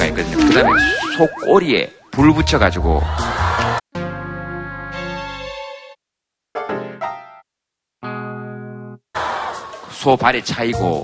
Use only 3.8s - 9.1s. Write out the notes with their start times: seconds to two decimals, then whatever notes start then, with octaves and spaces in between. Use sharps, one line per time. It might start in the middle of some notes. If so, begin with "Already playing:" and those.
3.95 G1 F3 C#4
4.92 C5 C#5 A5
6.55 G#4 A4 D5 F5 F#5 D6
6.69 C3 F3 G#3 D4 G#4 A4
7.01 E5 F5 G5 A5 A#5 D#6
8.03 B2 G#3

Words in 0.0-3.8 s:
있거든요. 그 다음에 소 꼬리에 불 붙여가지고